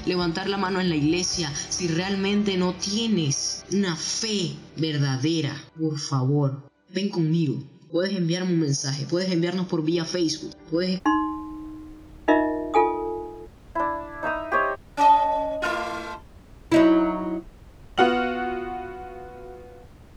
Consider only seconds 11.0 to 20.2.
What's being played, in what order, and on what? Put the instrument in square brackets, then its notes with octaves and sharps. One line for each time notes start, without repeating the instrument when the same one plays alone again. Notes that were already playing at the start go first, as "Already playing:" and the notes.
[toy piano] D#4 C6
D#4 F4 A#4 D#5 E5
F4 A4 G#5 D#6
[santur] D4 E4
D#4 E5 A#5 D#6
G4 C5 C#5 D#5
[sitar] C#4 D#5
A3 E4 F4
[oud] F#3 D#4 E4
[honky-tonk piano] B3 F4 F#4 F#5 F6 F#7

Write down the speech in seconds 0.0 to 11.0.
levantar la mano en la iglesia si realmente no tienes una fe verdadera? Por favor, ven conmigo. Puedes enviarme un mensaje, puedes enviarnos por vía Facebook, puedes